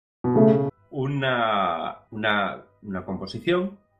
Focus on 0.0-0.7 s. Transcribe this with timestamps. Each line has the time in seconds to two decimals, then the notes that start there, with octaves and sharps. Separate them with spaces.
0.24 B2
0.35 C#3 A3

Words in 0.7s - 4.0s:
una, una, una composición,